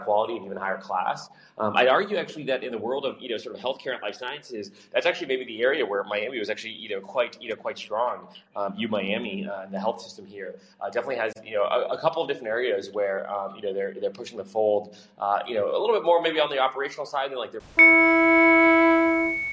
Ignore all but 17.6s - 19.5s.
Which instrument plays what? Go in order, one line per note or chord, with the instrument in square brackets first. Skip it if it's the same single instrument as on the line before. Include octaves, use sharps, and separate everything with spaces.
[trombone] E4 [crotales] C#7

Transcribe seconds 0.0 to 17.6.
quality and even higher class. Um, I'd argue actually actually that in the world of you know sort of healthcare and life sciences, that's actually maybe the area where Miami was actually you know quite you know quite strong. Um, U Miami, uh, the health system here, uh, definitely has you know a, a, couple of different areas where um, you know they're they're pushing the fold. Uh, you know a little bit more maybe on the operational side than like the